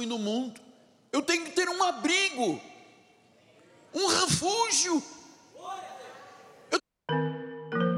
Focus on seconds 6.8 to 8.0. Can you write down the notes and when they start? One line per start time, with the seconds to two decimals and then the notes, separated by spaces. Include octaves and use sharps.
7.09 D#3 C4 A#4
7.72 F3 A#3 A#4
7.80 C5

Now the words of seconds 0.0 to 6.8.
e no mundo. Eu tenho que ter um abrigo, um refúgio. Eu